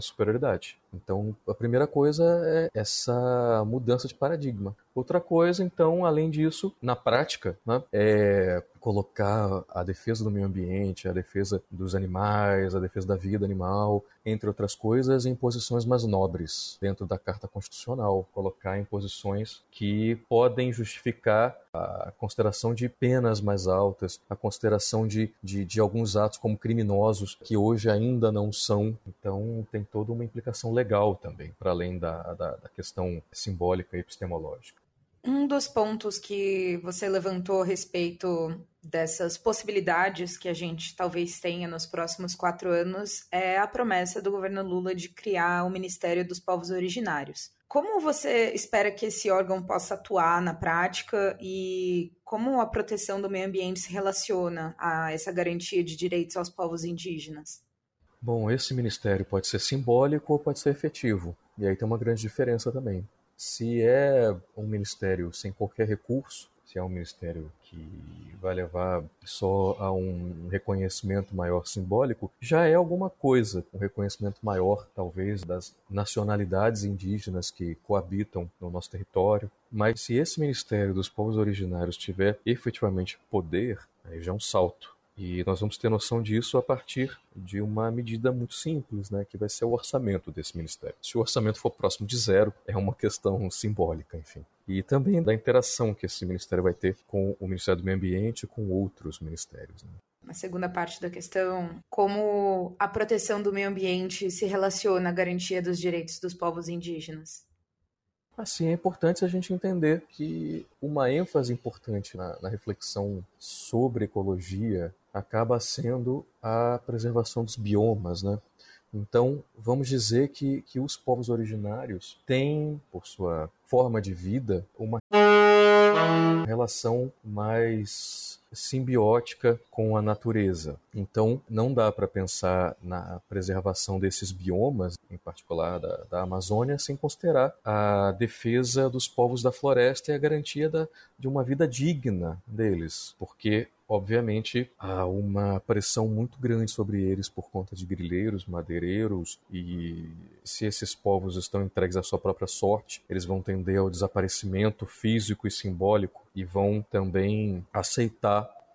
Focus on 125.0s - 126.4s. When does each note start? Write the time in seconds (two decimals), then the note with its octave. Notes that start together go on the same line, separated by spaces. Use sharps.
125.13 G#3
125.94 E3